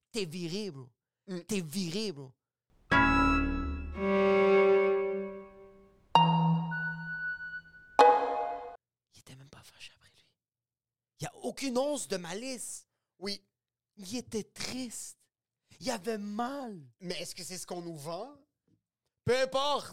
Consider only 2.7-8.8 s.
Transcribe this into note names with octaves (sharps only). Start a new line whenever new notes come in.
D1 C#4 E4 E6 F6 G#6
G3 C#5
E3 A#5
F#6
B4 D#5 F5 G#5